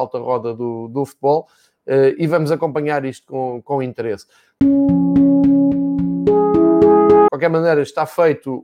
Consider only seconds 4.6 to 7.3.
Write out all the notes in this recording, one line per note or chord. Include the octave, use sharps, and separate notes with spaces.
C#4
F3
C#4
C#4
C#4
F3
G#4
E4
G#4
G#4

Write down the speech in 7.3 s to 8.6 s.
qualquer maneira, está feito